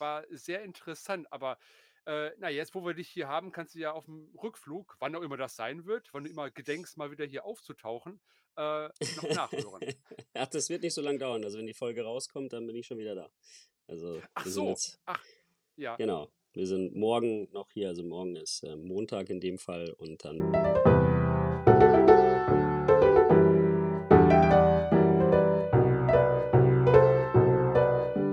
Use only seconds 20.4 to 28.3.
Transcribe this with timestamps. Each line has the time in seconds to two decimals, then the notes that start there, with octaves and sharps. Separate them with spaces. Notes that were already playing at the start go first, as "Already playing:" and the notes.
Already playing: F#2 E3 G3
20.54 E5
20.64 D5
20.75 C5
20.85 E2 C3 G3 G4 B4
21.67 C2 C3 G3 F#4 A4
21.80 F#4 A4
21.94 E4 G4
22.08 F#4 A4
22.48 D2 D3 F#3
22.88 A4 C5
23.02 G4 B4
23.16 F#4 A4
23.29 F#2 E3 G3 G4 B4
24.10 E2 D3 G3 F#4 A4
24.30 E5 G5
24.43 G5
24.51 D5 F#5
24.92 F#2 E3 G3
25.20 C5
25.32 B4 D5
25.73 C2 B2 F#3
26.09 E5
26.13 B4 D5
26.53 C2 C3 F#3
26.87 B4
26.94 A4 C5
27.34 C2 B2 F#3
27.75 B4 D5
28.16 D3 G3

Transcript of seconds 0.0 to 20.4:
War sehr interessant, aber äh, na, jetzt, wo wir dich hier haben, kannst du ja auf dem Rückflug, wann auch immer das sein wird, wann du immer gedenkst, mal wieder hier aufzutauchen, äh, noch nachhören. Ach, das wird nicht so lange dauern, also wenn die Folge rauskommt, dann bin ich schon wieder da. Also, Ach wir sind so. jetzt, Ach, ja. Genau. Wir sind morgen noch hier, also morgen ist äh, Montag in dem Fall und dann